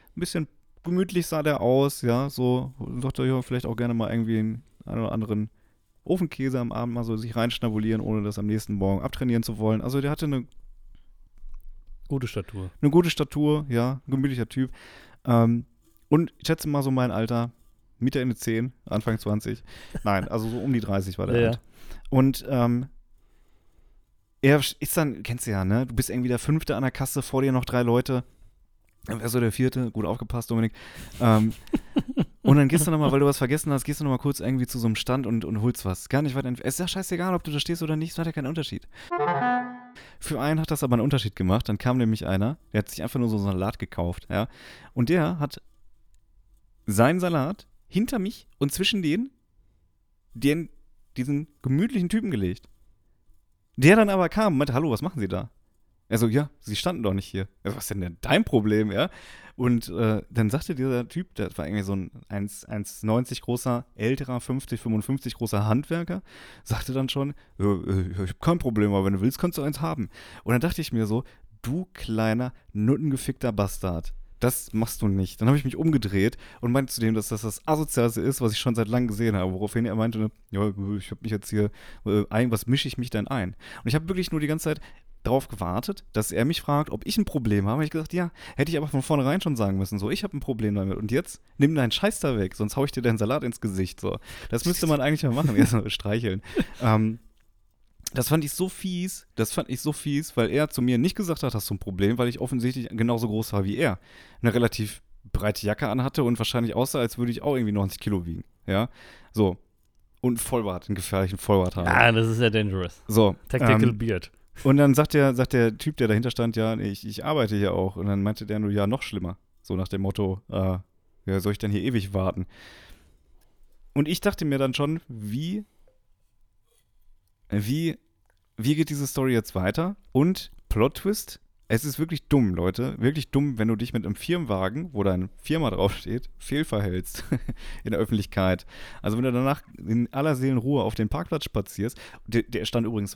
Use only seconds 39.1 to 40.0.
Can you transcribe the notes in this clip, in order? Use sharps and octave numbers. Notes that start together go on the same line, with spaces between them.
F4
D3
F3
C#3
B3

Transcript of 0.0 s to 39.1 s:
ein bisschen gemütlich sah der aus, ja, so, dachte ja, vielleicht auch gerne mal irgendwie einen, oder anderen Ofenkäse am Abend mal so sich reinschnabulieren, ohne das am nächsten Morgen abtrainieren zu wollen. Also der hatte eine, Gute Statur. eine gute Statur, ja, ein gemütlicher Typ. Ähm, und ich schätze mal so mein Alter, Mitte Ende 10, Anfang 20. Nein, also so um die 30 war der Ja, alt. Und ähm, er ist dann, kennst du ja, ne? Du bist irgendwie der Fünfte an der Kasse, vor dir noch drei Leute. Dann wärst du der Vierte, gut aufgepasst, Dominik. Ähm, und dann gehst du nochmal, weil du was vergessen hast, gehst du nochmal kurz irgendwie zu so einem Stand und, und holst was. Gar nicht weit entfernt. Es ist ja scheißegal, ob du da stehst oder nicht, es hat ja keinen Unterschied.